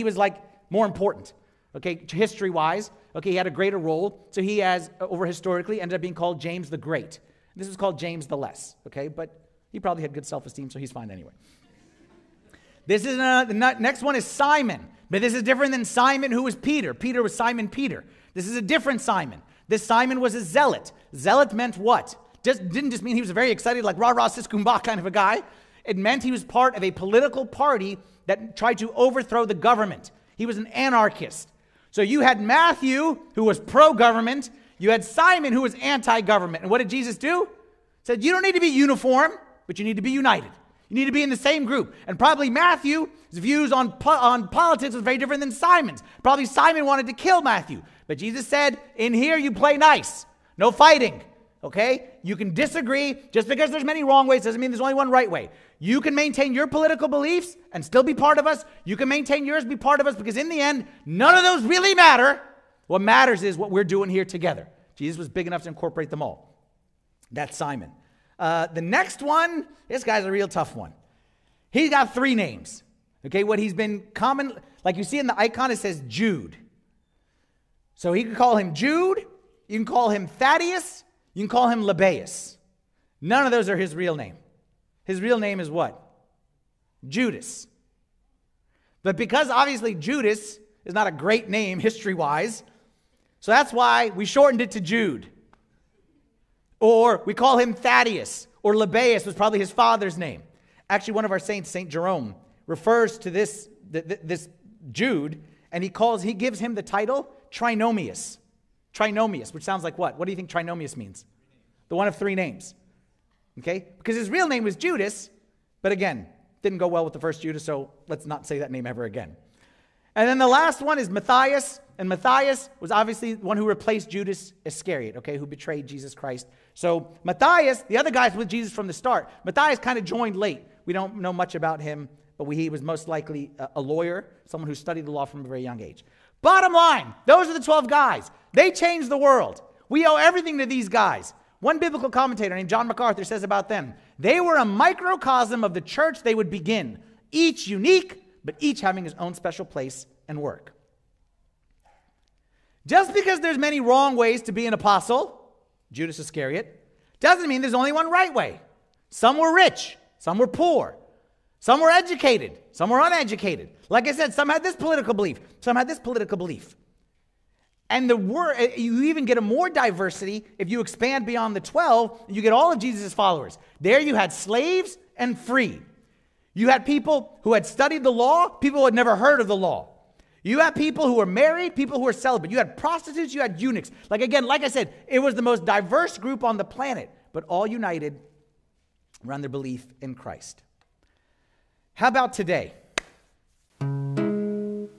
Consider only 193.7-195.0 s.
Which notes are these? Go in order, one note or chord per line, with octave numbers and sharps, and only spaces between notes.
C#3
G#3 E4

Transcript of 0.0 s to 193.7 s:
he was like more important okay, history wise. Okay, he had a greater role. So he has, uh, over historically, ended up being called James the Great. This is called James the Less, okay? But he probably had good self esteem, so he's fine anyway. This is uh, the next one is Simon, but this is different than Simon, who was Peter. Peter was Simon Peter. This is a different Simon. This Simon was a zealot. Zealot meant what? Just didn't just mean he was very excited, like rah rah siskumba kind of a guy. It meant he was part of a political party that tried to overthrow the government. He was an anarchist. So you had Matthew, who was pro government. You had Simon, who was anti government. And what did Jesus do? He Said, You don't need to be uniform, but you need to be united. You need to be in the same group. And probably Matthew's views on, po- on politics was very different than Simon's. Probably Simon wanted to kill Matthew. But Jesus said, In here you play nice, no fighting. Okay? You can disagree. Just because there's many wrong ways doesn't mean there's only one right way. You can maintain your political beliefs and still be part of us. You can maintain yours, be part of us, because in the end, none of those really matter. What matters is what we're doing here together. Jesus was big enough to incorporate them all. That's Simon. Uh, the next one, this guy's a real tough one. He's got three names. Okay, what he's been common, like you see in the icon, it says Jude. So he could call him Jude, you can call him Thaddeus, you can call him Lebbaeus. None of those are his real name. His real name is what? Judas. But because obviously Judas is not a great name history wise, so that's why we shortened it to Jude. Or we call him Thaddeus, or Lebbaeus was probably his father's name. Actually, one of our saints, St. Jerome, refers to this, this Jude, and he calls, he gives him the title Trinomius. Trinomius, which sounds like what? What do you think Trinomius means? The one of three names. Okay? Because his real name was Judas, but again, didn't go well with the first Judas, so let's not say that name ever again. And then the last one is Matthias, and Matthias was obviously the one who replaced Judas Iscariot, okay, who betrayed Jesus Christ. So Matthias, the other guy's with Jesus from the start. Matthias kind of joined late. We don't know much about him, but he was most likely a lawyer, someone who studied the law from a very young age. Bottom line, those are the 12 guys. They changed the world. We owe everything to these guys. One biblical commentator named John MacArthur says about them they were a microcosm of the church they would begin, each unique, but each having his own special place and work. Just because there's many wrong ways to be an apostle, Judas Iscariot, doesn't mean there's only one right way. Some were rich, some were poor, some were educated, some were uneducated. Like I said, some had this political belief, some had this political belief. And the word, eh, you even get a more diversity if you expand beyond the 12, you get all of Jesus' followers. There you had slaves and free. You had people who had studied the law, people who had never heard of the law. You had people who were married, people who were celibate. You had prostitutes, you had eunuchs. Like again, like I said, it was the most diverse group on the planet, but all united around their belief in Christ. How about today?